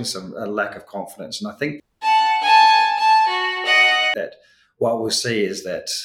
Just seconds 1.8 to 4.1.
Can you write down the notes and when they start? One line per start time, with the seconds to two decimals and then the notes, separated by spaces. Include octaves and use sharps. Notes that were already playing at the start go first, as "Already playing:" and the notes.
2.02 F#5 A5
2.42 G#5 A5
2.98 A5
3.27 F#4
3.65 D#5 F#5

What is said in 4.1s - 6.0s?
that what we'll see is that